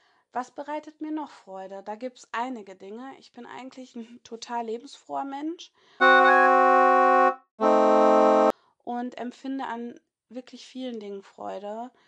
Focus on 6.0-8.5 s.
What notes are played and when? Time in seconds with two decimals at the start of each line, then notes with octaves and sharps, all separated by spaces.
6.01 C4 F#4 F#5
6.24 F#5
6.27 G#5
7.60 A3 C4 D#4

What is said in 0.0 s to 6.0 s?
Was bereitet mir noch Freude? Da gibt's einige Dinge. Ich bin eigentlich ein total lebensfroher Mensch